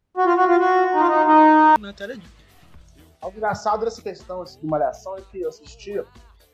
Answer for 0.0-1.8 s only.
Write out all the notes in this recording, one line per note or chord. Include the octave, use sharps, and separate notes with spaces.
F#4
F4
F#4
F4
F#4
D#4
F4
D#4
D#4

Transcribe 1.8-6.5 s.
Natália Dill. O engraçado dessa questão assim, de Malhação é que eu assistia